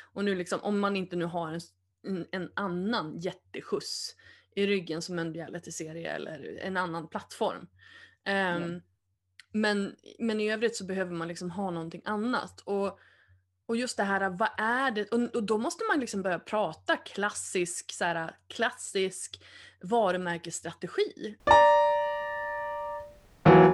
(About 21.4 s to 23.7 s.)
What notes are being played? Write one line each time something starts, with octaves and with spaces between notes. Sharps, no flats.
D5 A#5
D#2 E3 F#3